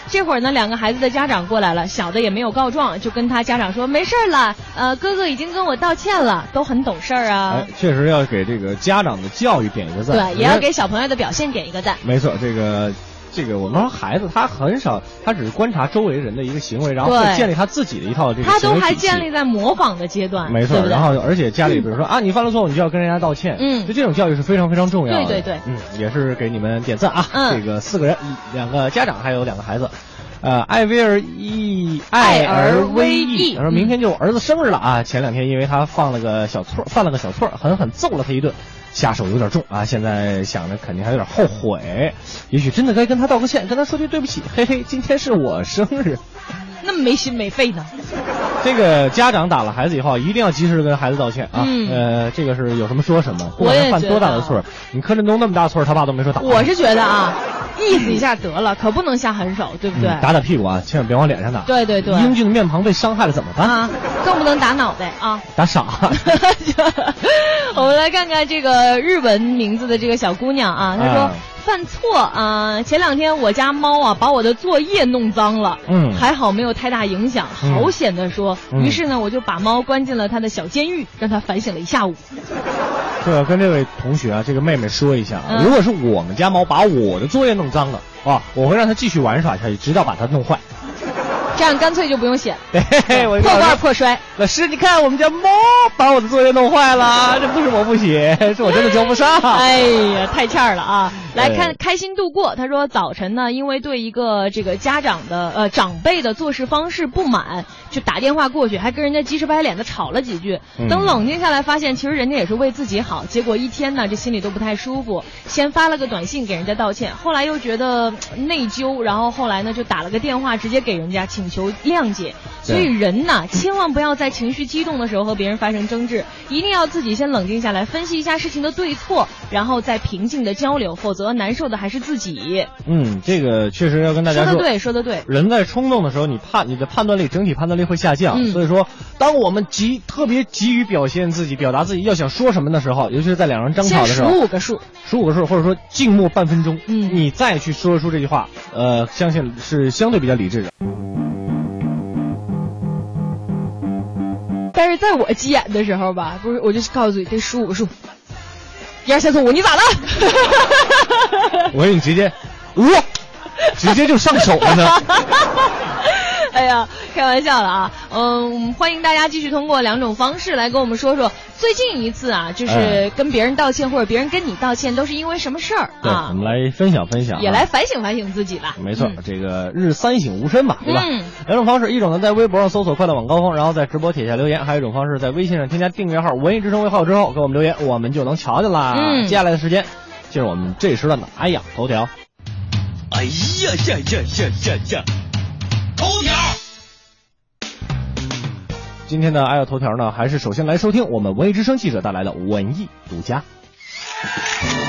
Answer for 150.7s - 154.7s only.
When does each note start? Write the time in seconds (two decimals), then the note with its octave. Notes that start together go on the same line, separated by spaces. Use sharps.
150.81 G#2 G3
150.97 G2
151.15 D#3 A#3 D4
151.31 G2
151.48 D#3 A#3 D4
151.65 G2
151.81 D#3 A#3 D4
151.98 G2
152.15 D#3 A#3 D4
152.32 G#2
152.49 D#3 G3
152.65 G#2
152.82 D#3 G3
152.99 G#2
153.15 D#3 G3
153.33 G#2
153.49 D#3 G3
153.65 G#2
153.82 G3 D4
153.99 G#2
154.16 G3 D4
154.32 G#2
154.49 G3 D4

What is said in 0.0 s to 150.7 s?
这会儿呢，两个孩子的家长过来了，小的也没有告状，就跟他家长说没事儿了，呃，哥哥已经跟我道歉了，都很懂事儿啊哎。，确实要给这个家长的教育点一个赞。对，也要给小朋友的表现点一个赞。没错，这个这个我们说孩子他很少，他只是观察周围人的一个行为，然后建立他自己的一套这个他都还建立在模仿的阶段，没错对，对然后而且家里比如说啊，你犯了错误，你就要跟人家道歉，嗯就这种教育是非常非常重要的。对对对嗯，也是给你们点赞啊。嗯这个四个人，两个家长还有两个孩子。呃，艾薇儿 E 爱儿儿威威毅他说明天就我儿子生日了啊！前两天因为他犯了个小错，犯了个小错，狠狠揍了他一顿，下手有点重啊！现在想着肯定还有点后悔，也许真的该跟他道个歉，跟他说句对不起，嘿嘿，今天是我生日。那么没心没肺呢。这个家长打了孩子以后，一定要及时地跟孩子道歉啊！嗯呃，这个是有什么说什么，不管他犯多大的错，你柯震东那么大错，他爸都没说打。我是觉得啊，意思一下得了，可不能下狠手，对不对？嗯打打屁股啊，千万别往脸上打。对对对英俊的面庞被伤害了怎么办？啊，更不能打脑袋啊！打傻。我们来看看这个日文名字的这个小姑娘啊，她说。啊犯错啊、前两天我家猫啊把我的作业弄脏了，嗯还好没有太大影响，嗯好险的说。嗯于是呢，我就把猫关进了它的小监狱，让它反省了一下午。这个跟这位同学啊，这个妹妹说一下啊，嗯如果是我们家猫把我的作业弄脏了啊，我会让它继续玩耍下去，直到把它弄坏。这样干脆就不用写 了，嘿嘿，我破罐破摔。老师，你看我们家猫把我的作业弄坏了，这不是我不写，是我真的交不上。哎呀，太欠儿了啊！来看开心度过，他说早晨呢，因为对一个这个家长的呃长辈的做事方式不满，就打电话过去，还跟人家急赤白脸的吵了几句。嗯等冷静下来，发现其实人家也是为自己好，结果一天呢，这心里都不太舒服。先发了个短信给人家道歉，后来又觉得呃内疚，然后后来呢就打了个电话，直接给人家请求谅解。所以人呐，千万不要在情绪激动的时候和别人发生争执，一定要自己先冷静下来，分析一下事情的对错，然后再平静的交流，否则难受的还是自己。嗯，这个确实要跟大家说，说的对，说的对。人在冲动的时候，你判你的判断力整体判断力会下降。嗯所以说，当我们急特别急于表现自己、表达自己要想说什么的时候，尤其是在两人争吵的时候，十五个数，十五个数，或者说静默半分钟，嗯，你再去说出这句话，呃，相信是相对比较理智的。